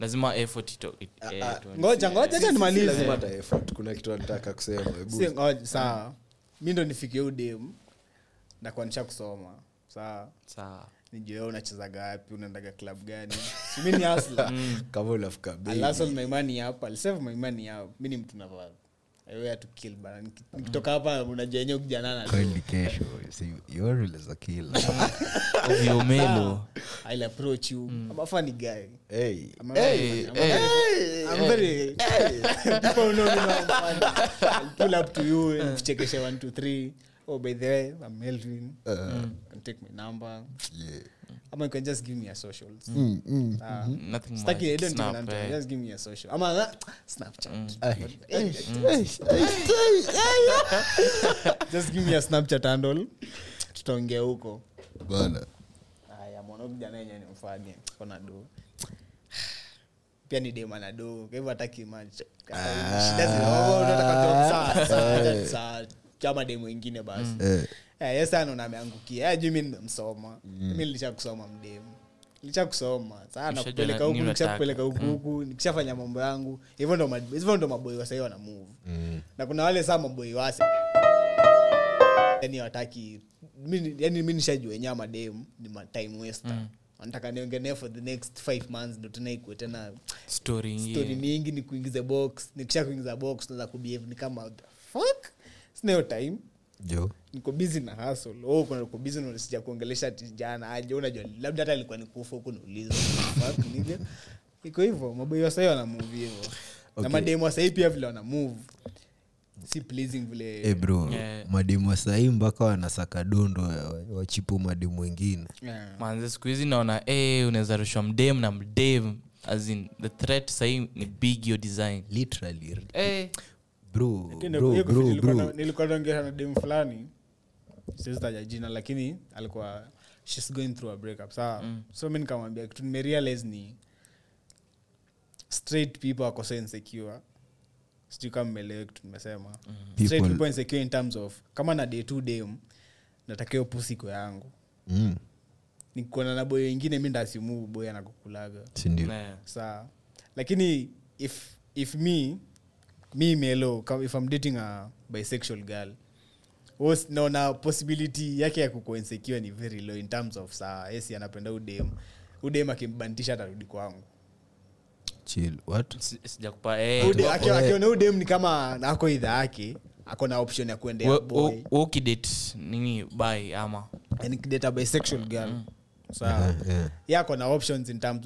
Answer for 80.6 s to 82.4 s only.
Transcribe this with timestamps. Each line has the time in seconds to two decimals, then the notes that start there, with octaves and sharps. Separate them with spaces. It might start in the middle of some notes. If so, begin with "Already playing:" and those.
80.61 E5
80.95 E5
81.03 D#5
81.38 E5
81.44 D#5
81.72 D5
82.00 C5
82.17 F#5